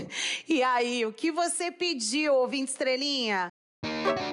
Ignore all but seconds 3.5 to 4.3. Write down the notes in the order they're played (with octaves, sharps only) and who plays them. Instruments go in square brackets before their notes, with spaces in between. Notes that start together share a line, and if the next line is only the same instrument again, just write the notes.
[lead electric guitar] A#3 D#4
[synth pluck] G4 C#5 E5
[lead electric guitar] D4 F#4